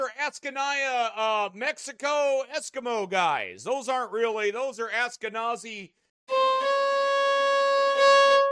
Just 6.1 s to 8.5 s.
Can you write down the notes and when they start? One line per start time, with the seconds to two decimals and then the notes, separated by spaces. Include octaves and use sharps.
6.30 C5
6.64 C#5
7.97 C#5